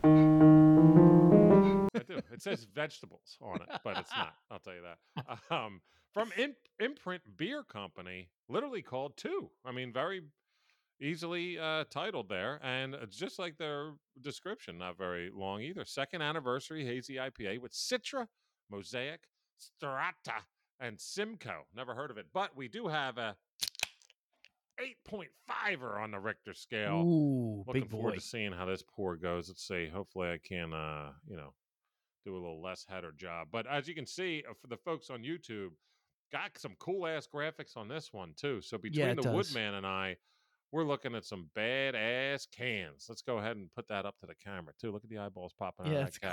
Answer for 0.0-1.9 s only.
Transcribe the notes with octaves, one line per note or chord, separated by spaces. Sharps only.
D#3
D#3
E3
F3
G#3
G3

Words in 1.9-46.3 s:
I do. It says vegetables on it, but it's not. I'll tell you that. Um, from In- Imprint Beer Company, literally called two. I mean, very easily uh, titled there, and it's just like their description, not very long either. Second anniversary hazy IPA with Citra, Mosaic, Strata, and Simcoe. Never heard of it, but we do have a 8.5er on the Richter scale Ooh, looking big forward boy. to seeing how this pour goes. Let's see. Hopefully, I can, uh, you know, do a little less header job. But as you can see, uh, for the folks on YouTube, got some cool ass graphics on this one too. So between it the does. Woodman and I, we're looking at some badass cans. Let's go ahead and put that up to the camera too. Look at the eyeballs popping out Yeah, of it's that cat.